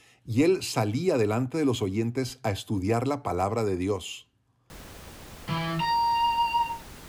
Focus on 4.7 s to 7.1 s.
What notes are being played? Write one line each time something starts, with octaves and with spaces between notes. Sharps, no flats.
E3
A#5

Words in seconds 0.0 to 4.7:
y él salía delante de los oyentes a estudiar la palabra de Dios.